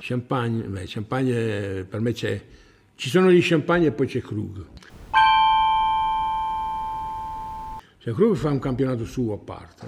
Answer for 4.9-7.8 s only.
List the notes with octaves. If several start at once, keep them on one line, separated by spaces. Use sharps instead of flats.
A5 C6 G6 D7 G7